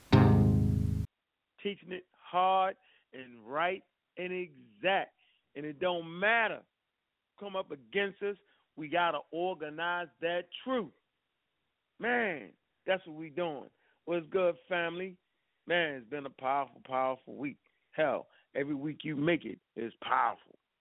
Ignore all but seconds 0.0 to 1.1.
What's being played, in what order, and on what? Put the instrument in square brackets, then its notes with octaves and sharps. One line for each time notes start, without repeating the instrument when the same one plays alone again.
[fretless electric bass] D#1 G#2 C3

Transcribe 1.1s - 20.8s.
teaching it hard and right and exact. And it don't matter. Come up against us, we got to organize that truth. Man, that's what we doing. What's good, family? Man, it's been a powerful, powerful week. Hell, every week you make it is powerful.